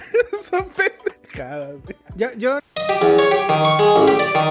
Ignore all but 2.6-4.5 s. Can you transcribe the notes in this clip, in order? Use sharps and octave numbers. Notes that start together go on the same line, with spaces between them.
D#5
G4
E2
C#5
G4
D#3
C#6
G#3
A1
G4
D5
D#3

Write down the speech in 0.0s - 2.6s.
Son pendejadas, güey. Yo, yo,